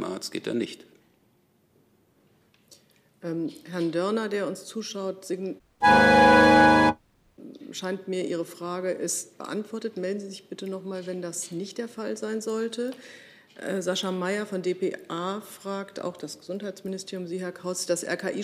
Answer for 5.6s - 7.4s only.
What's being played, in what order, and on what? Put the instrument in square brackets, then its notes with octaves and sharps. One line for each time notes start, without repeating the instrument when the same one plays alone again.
[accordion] D#2 G#2 B4 G#5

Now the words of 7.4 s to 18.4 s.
scheint mir Ihre Frage ist beantwortet. Melden Sie sich bitte noch mal, wenn das nicht der Fall sein sollte. Äh, Sascha Mayer von dpa fragt auch das Gesundheitsministerium, Sie, Herr Kautz, das RKI